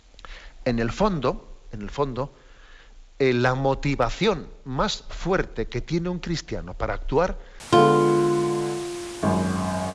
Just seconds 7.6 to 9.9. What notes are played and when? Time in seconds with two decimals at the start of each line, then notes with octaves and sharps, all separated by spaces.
7.73 D3 G#3 B3 F4
9.23 G#1 F#2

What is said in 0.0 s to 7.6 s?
En el fondo, en el fondo, eh, la motivación más fuerte que tiene un cristiano para actuar